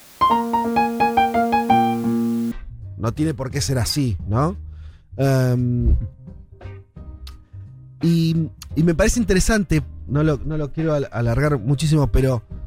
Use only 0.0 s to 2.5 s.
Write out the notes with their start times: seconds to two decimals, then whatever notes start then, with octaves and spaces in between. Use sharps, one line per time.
0.21 C6
0.30 A#3 A#5
0.53 A#5
0.65 A#3
0.76 G#5
1.00 A#3 G#5
1.17 G5
1.34 A#3 F5
1.52 G#5
1.69 A#2 G5
2.04 A#2